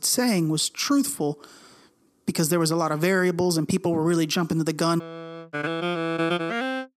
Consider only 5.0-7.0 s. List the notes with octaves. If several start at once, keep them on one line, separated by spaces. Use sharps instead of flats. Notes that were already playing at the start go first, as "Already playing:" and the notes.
Already playing: E3
D3
D3
E3
F3
E3
E3
F3
E3
A#3
C4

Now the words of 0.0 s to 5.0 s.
saying was truthful because there was a lot of variables and people were really jumping to the gun